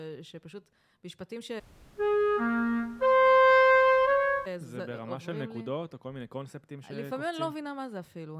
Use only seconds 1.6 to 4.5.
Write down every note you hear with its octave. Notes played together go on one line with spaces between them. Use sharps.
G#4
A#3
C5
C#5